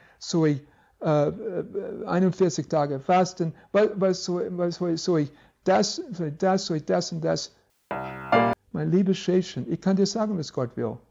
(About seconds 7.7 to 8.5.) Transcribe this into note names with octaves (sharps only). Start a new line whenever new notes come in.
C2
A#2 G3 A#3 D5 F5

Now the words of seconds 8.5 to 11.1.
Mein liebes Schäfchen, ich kann dir sagen, was Gott will.